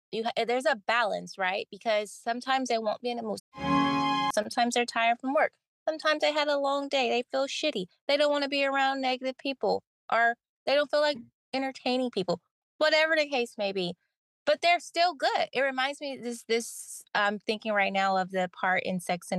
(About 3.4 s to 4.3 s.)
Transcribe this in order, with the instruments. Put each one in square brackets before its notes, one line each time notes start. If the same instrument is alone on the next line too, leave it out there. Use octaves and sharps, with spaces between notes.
[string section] D#2 C#3 F#3 C#4 G#5 C6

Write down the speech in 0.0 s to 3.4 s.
you there's a balance right? Because sometimes they won't be in the mood.